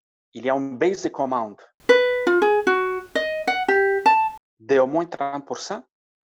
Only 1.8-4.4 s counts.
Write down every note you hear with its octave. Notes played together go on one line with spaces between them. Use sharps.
B4
F4
G#4
F#4
D#5
F#5
G4
A5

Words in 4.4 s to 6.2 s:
de au moins 30%,